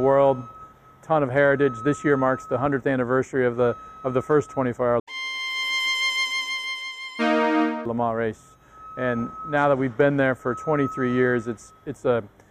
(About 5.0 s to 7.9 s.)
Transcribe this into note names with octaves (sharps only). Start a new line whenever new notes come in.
C6
A#3 D#4